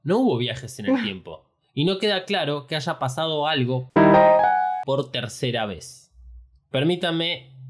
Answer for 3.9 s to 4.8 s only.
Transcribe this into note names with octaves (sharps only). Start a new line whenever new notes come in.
D#3 G3 D#4 E4
C5 D#5 G5 A#5
F#5 G#5